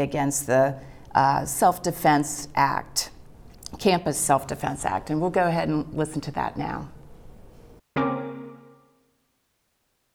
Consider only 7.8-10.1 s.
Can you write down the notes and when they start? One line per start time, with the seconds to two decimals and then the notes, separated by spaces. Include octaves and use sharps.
7.96 C#3 A#3 C4 C#4 A#4 D6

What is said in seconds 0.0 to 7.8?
against the uh, Self Defense Act, Campus Self Defense Act. And we'll go ahead and listen to that now.